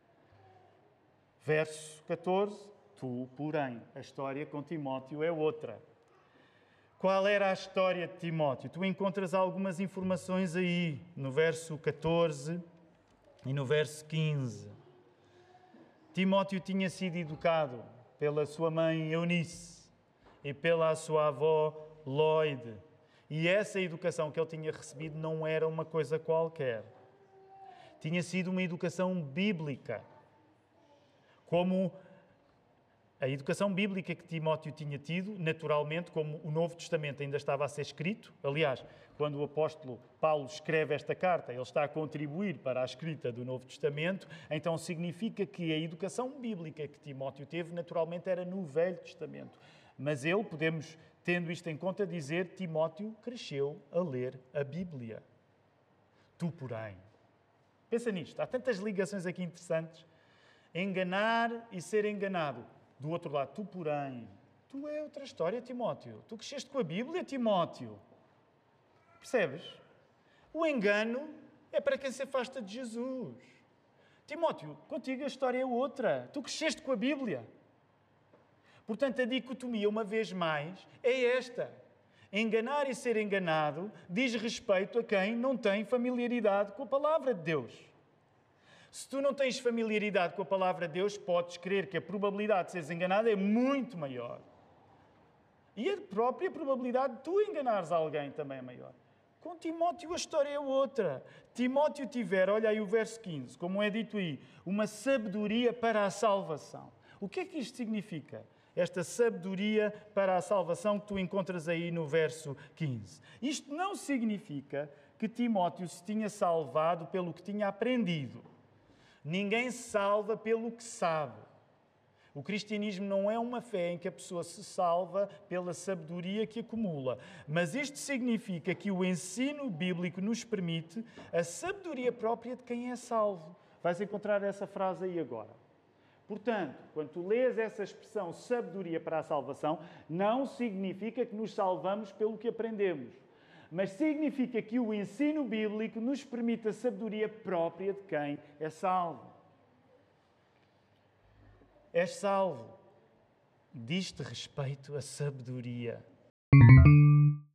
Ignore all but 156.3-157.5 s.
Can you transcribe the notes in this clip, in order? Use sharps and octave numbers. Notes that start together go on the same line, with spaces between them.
C#3
A#2
C3
E2
D3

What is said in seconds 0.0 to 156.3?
Verso 14: Tu, porém, a história com Timóteo é outra. Qual era a história de Timóteo? Tu encontras algumas informações aí, no verso 14 e no verso 15. Timóteo tinha sido educado pela sua mãe Eunice e pela sua avó Lloyd. E essa educação que ele tinha recebido não era uma coisa qualquer tinha sido uma educação bíblica. Como a educação bíblica que Timóteo tinha tido, naturalmente, como o Novo Testamento ainda estava a ser escrito. Aliás, quando o apóstolo Paulo escreve esta carta, ele está a contribuir para a escrita do Novo Testamento, então significa que a educação bíblica que Timóteo teve, naturalmente, era no Velho Testamento. Mas ele, podemos, tendo isto em conta, dizer: Timóteo cresceu a ler a Bíblia. Tu, porém, Pensa nisto, há tantas ligações aqui interessantes. Enganar e ser enganado. Do outro lado, tu, porém, tu é outra história, Timóteo. Tu cresceste com a Bíblia, Timóteo. Percebes? O engano é para quem se afasta de Jesus. Timóteo, contigo a história é outra. Tu cresceste com a Bíblia. Portanto, a dicotomia, uma vez mais, é esta. Enganar e ser enganado diz respeito a quem não tem familiaridade com a palavra de Deus. Se tu não tens familiaridade com a palavra de Deus, podes crer que a probabilidade de seres enganado é muito maior. E a própria probabilidade de tu enganares alguém também é maior. Com Timóteo a história é outra. Timóteo tiver, olha aí o verso 15, como é dito aí, uma sabedoria para a salvação. O que é que isto significa? esta sabedoria para a salvação que tu encontras aí no verso 15. Isto não significa que Timóteo se tinha salvado pelo que tinha aprendido. Ninguém se salva pelo que sabe. O cristianismo não é uma fé em que a pessoa se salva pela sabedoria que acumula, mas isto significa que o ensino bíblico nos permite a sabedoria própria de quem é salvo. Vais encontrar essa frase aí agora. Portanto, quando tu lês essa expressão sabedoria para a salvação, não significa que nos salvamos pelo que aprendemos, mas significa que o ensino bíblico nos permite a sabedoria própria de quem é salvo. És salvo. Diz-te respeito à sabedoria